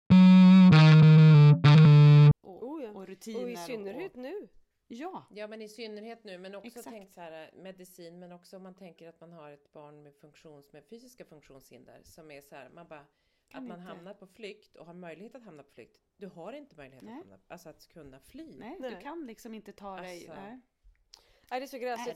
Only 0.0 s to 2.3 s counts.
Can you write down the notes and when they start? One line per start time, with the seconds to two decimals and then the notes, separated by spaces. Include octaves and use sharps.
0.11 F#3
0.72 D#3
1.03 D#3
1.18 D#3
1.34 D3
1.65 D3
1.75 D#3
1.85 D3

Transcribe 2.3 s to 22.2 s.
Och, Oh ja. och rutiner. Och i synnerhet och, nu. Ja, Ja, men i synnerhet nu, men också Exakt. tänkt så här medicin, men också om man tänker att man har ett barn med, funktions, med fysiska funktionshinder som är så här, man bara Kan att man inte. hamnar på flykt och har möjlighet att hamna på flykt. Du har inte möjlighet Nej. att hamna, alltså att kunna fly. nej, Nej. du kan liksom inte ta dig... Alltså. Nej. Nej, det är så Nej, gräsligt.